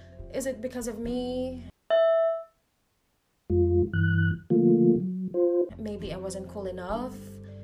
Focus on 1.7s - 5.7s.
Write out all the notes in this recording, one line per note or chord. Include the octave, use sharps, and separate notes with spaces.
E5
F2 G#3 F4
G2 E3 F#6
D3 F3 A3 A#3 F4
F#3
F4 C5